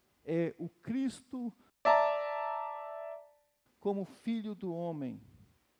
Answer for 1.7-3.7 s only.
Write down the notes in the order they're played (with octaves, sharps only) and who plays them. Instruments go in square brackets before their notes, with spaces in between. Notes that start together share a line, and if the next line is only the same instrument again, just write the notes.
[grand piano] D5 E5 A5 A#5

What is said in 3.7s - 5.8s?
como filho do homem.